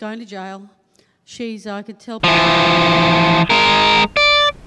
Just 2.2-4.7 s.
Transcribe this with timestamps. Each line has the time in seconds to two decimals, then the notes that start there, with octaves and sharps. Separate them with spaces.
2.24 E3 F3
3.50 G#3 A#4
4.17 D5